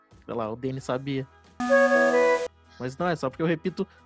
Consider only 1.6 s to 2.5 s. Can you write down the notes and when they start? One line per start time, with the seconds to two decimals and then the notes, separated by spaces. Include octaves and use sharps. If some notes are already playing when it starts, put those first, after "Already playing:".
Already playing: B3
1.71 C#5
1.91 E3 C#5
2.14 B4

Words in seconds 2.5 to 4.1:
Mas não é só porque eu repito.